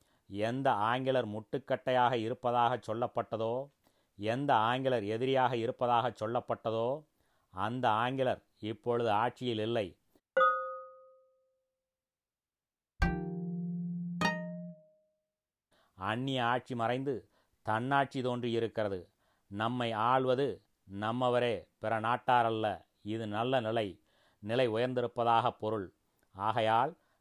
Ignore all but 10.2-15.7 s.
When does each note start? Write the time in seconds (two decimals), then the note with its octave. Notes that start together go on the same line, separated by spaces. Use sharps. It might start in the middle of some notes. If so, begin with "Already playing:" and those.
10.37 C5 D#6
13.02 D#3 F3 G4
14.21 D#5 A#5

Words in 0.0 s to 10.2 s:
எந்த ஆங்கிலர் முட்டுக்கட்டையாக இருப்பதாக சொல்லப்பட்டதோ எந்த ஆங்கிலர் எதிரியாக இருப்பதாக சொல்லப்பட்டதோ அந்த ஆங்கிலர் இப்பொழுது ஆட்சியில் இல்லை.